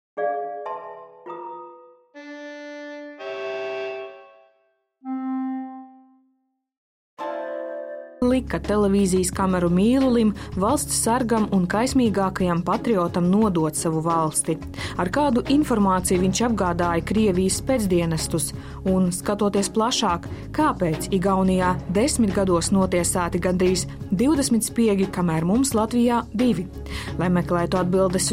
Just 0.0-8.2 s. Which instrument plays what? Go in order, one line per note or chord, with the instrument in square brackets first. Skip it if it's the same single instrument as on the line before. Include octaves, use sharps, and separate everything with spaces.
[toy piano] D4 G#4 D5 F5
B4 E5 G#5 A5 C6
F4 B4 A#5 D#6
[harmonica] D4
G4 C#5 E5
[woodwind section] C4
[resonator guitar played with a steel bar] B3 E4 F#4 [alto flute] C5 [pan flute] D5 [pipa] F5 A5 C6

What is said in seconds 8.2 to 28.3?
lika televīzijas kameru mīlulim, valsts sargam un kaismīgākajam patriotam nodot savu valsti. Ar kādu informāciju viņš apgādāja Krievijas pēcdienestus, un skatoties plašāk, kāpēc Igaunijā desmit gados notiesāti gandrīz 20 spiegi, kamēr mums Latvijā divi. Lai meklētu atbildes